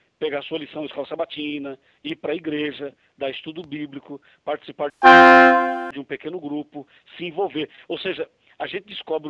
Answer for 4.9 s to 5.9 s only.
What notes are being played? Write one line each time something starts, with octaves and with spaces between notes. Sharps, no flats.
C4 F4 G5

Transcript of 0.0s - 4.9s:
pegar sua lição da escola sabatina, ir para a igreja, dar estudo bíblico, participar